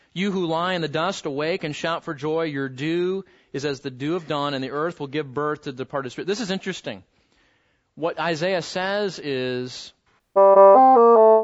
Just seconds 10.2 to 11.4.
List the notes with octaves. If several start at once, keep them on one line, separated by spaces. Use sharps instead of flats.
G3
G3
C4
A#3
A3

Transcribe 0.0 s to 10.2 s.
You who lie in the dust, awake and shout for joy. Your dew is as the dew of dawn, and the earth will give birth to the departed spirit. This is interesting. What Isaiah says is